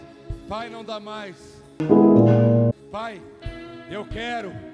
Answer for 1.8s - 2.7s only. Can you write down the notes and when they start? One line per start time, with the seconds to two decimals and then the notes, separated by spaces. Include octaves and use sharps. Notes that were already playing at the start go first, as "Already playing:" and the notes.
Already playing: D#3
1.89 G#3 B3 E4 G#4
2.15 A#2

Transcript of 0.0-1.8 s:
Pai, não dá mais.